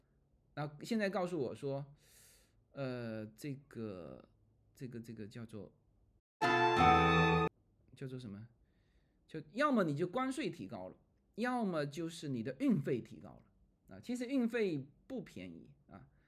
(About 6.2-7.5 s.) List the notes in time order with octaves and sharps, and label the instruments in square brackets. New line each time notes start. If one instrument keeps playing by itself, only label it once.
[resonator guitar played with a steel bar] B2 F4 A4 [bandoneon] A5
[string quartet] E2 D#6 [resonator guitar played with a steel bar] C4 A4 F#5